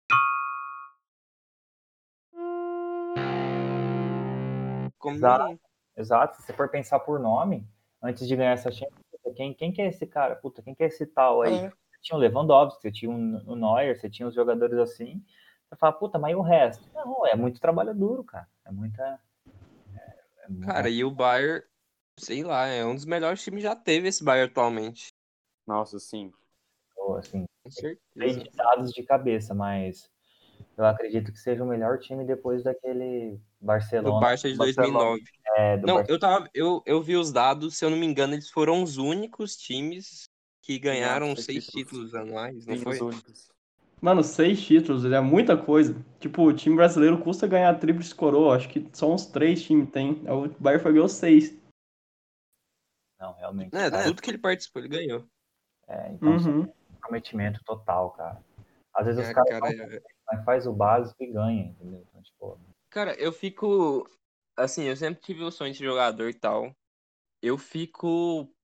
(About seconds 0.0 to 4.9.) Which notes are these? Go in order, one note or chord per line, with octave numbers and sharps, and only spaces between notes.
C#6 D#6 F6 D#7
F4
C2